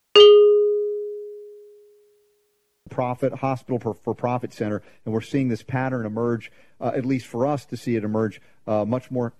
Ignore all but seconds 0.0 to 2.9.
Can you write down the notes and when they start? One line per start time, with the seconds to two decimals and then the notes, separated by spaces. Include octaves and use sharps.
0.16 G#4 G7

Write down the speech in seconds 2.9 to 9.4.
profit hospital for, for profit center, and we're seeing this pattern emerge. Uh, at least for us to see it emerge uh, much more